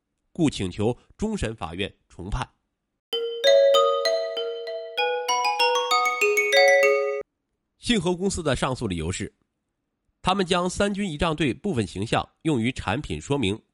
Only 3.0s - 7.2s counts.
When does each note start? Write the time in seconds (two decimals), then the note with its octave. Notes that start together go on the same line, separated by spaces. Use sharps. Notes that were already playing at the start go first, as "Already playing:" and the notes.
3.13 A#4
3.44 C#5 E5
3.74 A#4 D#6
4.05 E5
4.37 A#4
4.67 E5
4.98 B4 G#5
5.28 F#5 B5
5.45 G#5
5.59 B4 A#5
5.75 C#6
5.91 F#5 D#6
6.06 C#7
6.21 G#4 D#7
6.37 C#7
6.52 C#5 F#5 B6
6.68 B6
6.83 G#4 C#7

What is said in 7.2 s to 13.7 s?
信和公司的上诉理由是，他们将三军仪仗队部分形象用于产品说明，